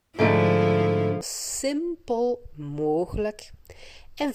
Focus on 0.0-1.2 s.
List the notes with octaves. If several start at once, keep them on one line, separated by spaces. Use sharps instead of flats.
G#2 D3 F3 A3 E4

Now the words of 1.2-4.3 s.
simpel mogelijk. En